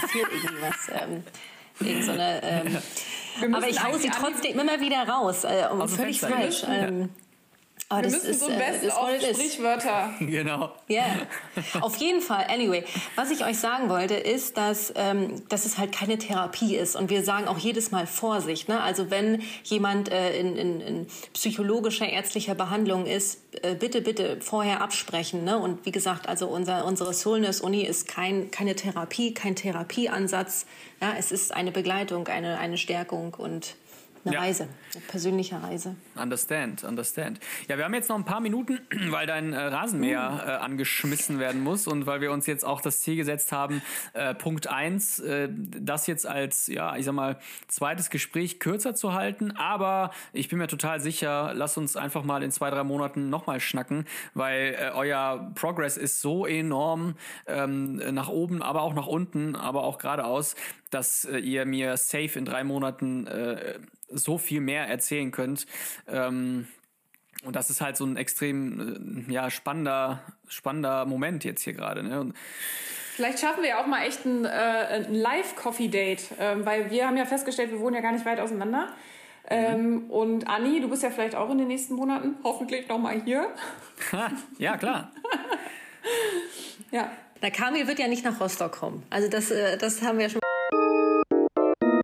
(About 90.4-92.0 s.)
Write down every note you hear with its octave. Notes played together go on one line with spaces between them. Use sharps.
C5 F5 A#5
D#4 G#4 A4 D#6
D4 E4 F#4 G#4 A#4
D#4 F#4 A4 C5 D5 E5
A#3 B3 E4 F4 D#5 A#5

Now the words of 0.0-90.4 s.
fehlt irgendwie was. Ähm, irgend so eine, ähm, aber ich hau sie trotzdem immer wieder raus. Äh, dem völlig Fenster. falsch. Ähm, aber wir das müssen ist, so ein äh, Best ist auf. Sprichwörter. Genau. Ja, auf jeden Fall. Anyway, was ich euch sagen wollte, ist, dass, ähm, dass es halt keine Therapie ist. Und wir sagen auch jedes Mal Vorsicht. Ne? Also wenn jemand äh, in, in, in psychologischer, ärztlicher Behandlung ist, äh, bitte, bitte vorher absprechen. Ne? Und wie gesagt, also unser, unsere Soulness Uni ist kein, keine Therapie, kein Therapieansatz. Ja, es ist eine Begleitung, eine, eine Stärkung und eine Ja. Reise, eine persönliche Reise. Understand, understand. Ja, wir haben jetzt noch ein paar Minuten, weil dein äh, Rasenmäher äh, angeschmissen werden muss und weil wir uns jetzt auch das Ziel gesetzt haben, äh, Punkt eins, äh, das jetzt als, ja, ich sag mal, zweites Gespräch kürzer zu halten. Aber ich bin mir total sicher, lass uns einfach mal in zwei, drei Monaten nochmal schnacken, weil äh, euer Progress ist so enorm ähm, nach oben, aber auch nach unten, aber auch geradeaus, dass äh, ihr mir safe in drei Monaten äh, so viel mehr erzählen könnt. Ähm, und das ist halt so ein extrem äh, ja, spannender, spannender Moment jetzt hier gerade. Ne? Und Vielleicht schaffen wir ja auch mal echt ein, äh, ein Live-Coffee-Date, ähm, weil wir haben ja festgestellt, wir wohnen ja gar nicht weit auseinander. Ähm, und Anni, du bist ja vielleicht auch in den nächsten Monaten hoffentlich noch mal hier. ja, klar. Ja, Na, Kamil wird ja nicht nach Rostock kommen. Also das, äh, das haben wir ja schon